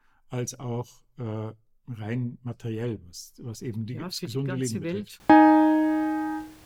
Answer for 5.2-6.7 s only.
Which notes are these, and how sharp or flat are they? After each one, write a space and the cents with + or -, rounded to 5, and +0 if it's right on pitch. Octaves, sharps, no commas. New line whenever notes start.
D#4 +0 G#5 +0